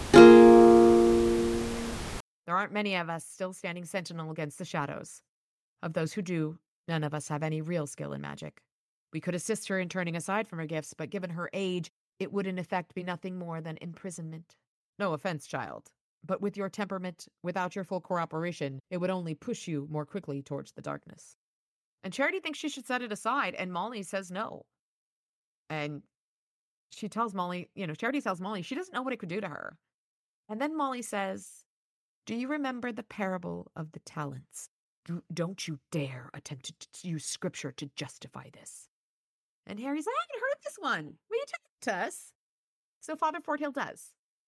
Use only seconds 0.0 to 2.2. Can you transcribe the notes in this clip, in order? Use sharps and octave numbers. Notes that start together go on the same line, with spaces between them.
A#3 F4 G#4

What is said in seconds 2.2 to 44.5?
There aren't many of us still standing sentinel against the shadows. Of those who do, none of us have any real skill in magic. We could assist her in turning aside from her gifts, but given her age, it would in effect be nothing more than imprisonment. No offense, child, but with your temperament, without your full cooperation, it would only push you more quickly towards the darkness. And Charity thinks she should set it aside, and Molly says no. And she tells Molly, you know, Charity tells Molly she doesn't know what it could do to her. And then Molly says, Do you remember the parable of the talents? Do, don't you dare attempt to use scripture to justify this. And Harry's, like, I haven't heard this one. Will you tell us? So Father Forthill does.